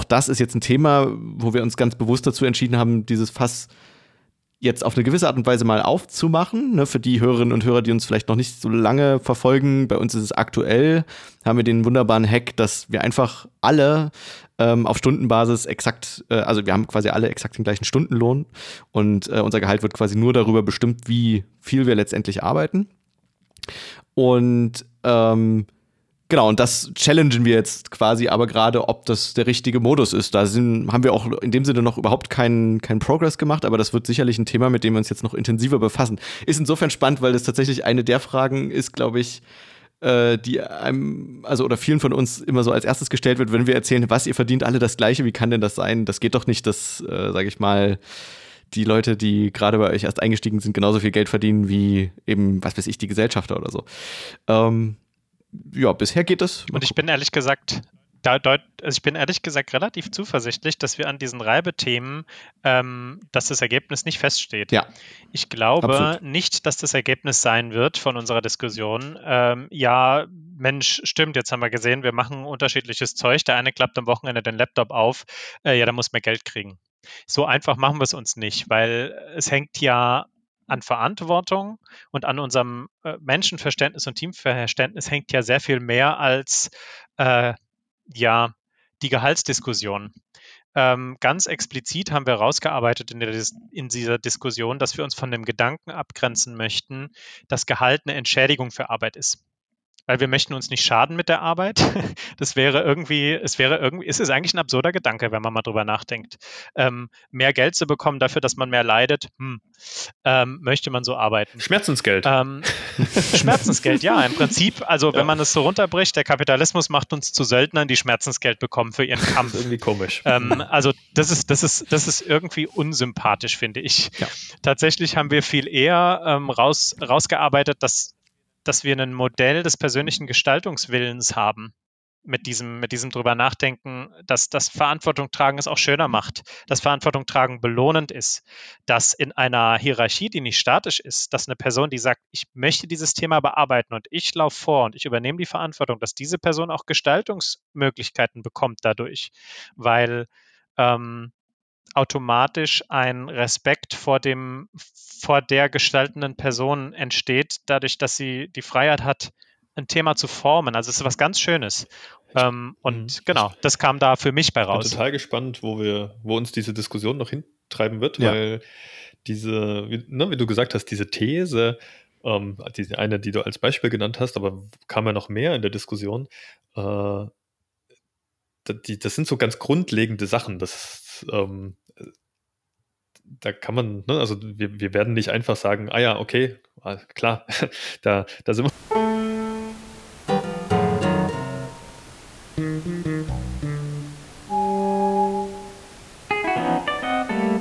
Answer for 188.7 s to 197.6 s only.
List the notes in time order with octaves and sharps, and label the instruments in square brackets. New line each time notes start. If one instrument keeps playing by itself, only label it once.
[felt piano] A3 A4
[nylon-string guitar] D#3 F#3 G3 B4 G5
F3
F#2 A2 D3 F3 G#4 F#5
F2 D#3 F#3 F4 C#5
C3 A#4
[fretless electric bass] D#3
F3
D#3
B1
D3
[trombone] G3 [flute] G#5
[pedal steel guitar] G#4
E4 F#4
E3 F3 B3 C#4 D#4
D5
C4 D#5 F#5
G3 A3 A#3 A4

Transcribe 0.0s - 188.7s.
das ist jetzt ein Thema, wo wir uns ganz bewusst dazu entschieden haben, dieses Fass jetzt auf eine gewisse Art und Weise mal aufzumachen. Ne, für die Hörerinnen und Hörer, die uns vielleicht noch nicht so lange verfolgen, bei uns ist es aktuell, haben wir den wunderbaren Hack, dass wir einfach alle ähm, auf Stundenbasis exakt, äh, also wir haben quasi alle exakt den gleichen Stundenlohn und äh, unser Gehalt wird quasi nur darüber bestimmt, wie viel wir letztendlich arbeiten. Und ähm, Genau, und das challengen wir jetzt quasi aber gerade, ob das der richtige Modus ist. Da sind, haben wir auch in dem Sinne noch überhaupt keinen kein Progress gemacht, aber das wird sicherlich ein Thema, mit dem wir uns jetzt noch intensiver befassen. Ist insofern spannend, weil das tatsächlich eine der Fragen ist, glaube ich, äh, die einem, also oder vielen von uns immer so als erstes gestellt wird, wenn wir erzählen, was ihr verdient, alle das Gleiche, wie kann denn das sein? Das geht doch nicht, dass, äh, sage ich mal, die Leute, die gerade bei euch erst eingestiegen sind, genauso viel Geld verdienen wie eben, was weiß ich, die Gesellschafter oder so. Ähm, ja, bisher geht es. Und ich bin ehrlich gesagt, da, also ich bin ehrlich gesagt relativ zuversichtlich, dass wir an diesen Reibethemen, ähm, dass das Ergebnis nicht feststeht. Ja. Ich glaube absolut. nicht, dass das Ergebnis sein wird von unserer Diskussion. Ähm, ja, Mensch, stimmt, jetzt haben wir gesehen, wir machen unterschiedliches Zeug. Der eine klappt am Wochenende den Laptop auf, äh, ja, da muss mehr Geld kriegen. So einfach machen wir es uns nicht, weil es hängt ja an Verantwortung und an unserem äh, Menschenverständnis und Teamverständnis hängt ja sehr viel mehr als äh, ja die Gehaltsdiskussion. Ähm, ganz explizit haben wir herausgearbeitet in, in, dieser Diskussion, dass wir uns von dem Gedanken abgrenzen möchten, dass Gehalt eine Entschädigung für Arbeit ist weil wir möchten uns nicht schaden mit der Arbeit. Das wäre irgendwie, es wäre irgendwie, es ist eigentlich ein absurder Gedanke, wenn man mal drüber nachdenkt. Ähm, mehr Geld zu bekommen dafür, dass man mehr leidet, hm, ähm, möchte man so arbeiten. Schmerzensgeld. Ähm, Schmerzensgeld, ja, im Prinzip. Also ja. wenn man es so runterbricht, der Kapitalismus macht uns zu Söldnern, die Schmerzensgeld bekommen für ihren Kampf. irgendwie komisch. Ähm, also das ist, das ist, das ist irgendwie unsympathisch, finde ich. Ja. Tatsächlich haben wir viel eher ähm, raus, rausgearbeitet, dass dass wir ein Modell des persönlichen Gestaltungswillens haben mit diesem, mit diesem drüber nachdenken, dass das Verantwortung tragen es auch schöner macht, dass Verantwortung tragen belohnend ist, dass in einer Hierarchie, die nicht statisch ist, dass eine Person, die sagt, ich möchte dieses Thema bearbeiten und ich laufe vor und ich übernehme die Verantwortung, dass diese Person auch Gestaltungsmöglichkeiten bekommt dadurch, weil ähm, automatisch ein Respekt vor dem, vor der gestaltenden Person entsteht, dadurch, dass sie die Freiheit hat, ein Thema zu formen. Also es ist was ganz Schönes. Ähm, und mhm. genau, das kam da für mich bei raus. Ich bin total gespannt, wo wir, wo uns diese Diskussion noch hintreiben wird, ja. weil diese, wie, ne, wie, du gesagt hast, diese These, ähm, die eine, die du als Beispiel genannt hast, aber kam ja noch mehr in der Diskussion, äh, die, das sind so ganz grundlegende Sachen. Das, ähm, da kann man, ne, also wir, wir werden nicht einfach sagen, ah ja, okay, klar, da, da sind